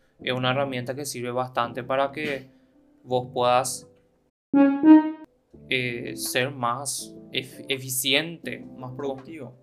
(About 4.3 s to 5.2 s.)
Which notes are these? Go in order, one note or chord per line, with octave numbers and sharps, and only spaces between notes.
C#4
D#4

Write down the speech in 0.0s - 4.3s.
es una herramienta que sirve bastante para que vos puedas